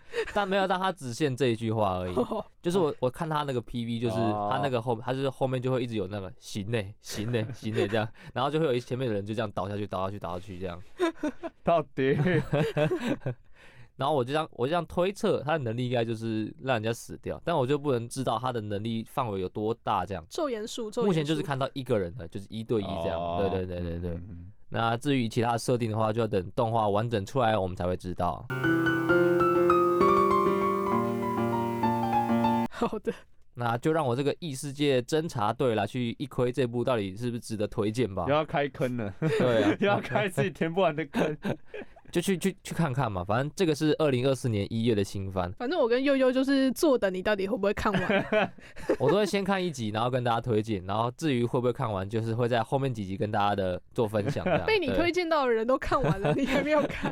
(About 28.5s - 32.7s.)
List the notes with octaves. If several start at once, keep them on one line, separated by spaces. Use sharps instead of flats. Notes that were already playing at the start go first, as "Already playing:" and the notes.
Already playing: C3 F#3 F6 F#6
E3 F#6
F#6
F3 F6
E6
F3
D#6
G3 C#6
D6
C#6
C6
G3
C#6
B5
A#2 C6
B5
A#2
A#5
A#2 A5
G5
G#5
A#2
A5